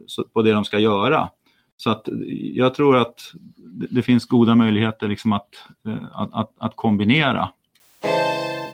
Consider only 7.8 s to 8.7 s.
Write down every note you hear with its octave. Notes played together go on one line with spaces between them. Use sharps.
C#3 E3 G#3 C5 A5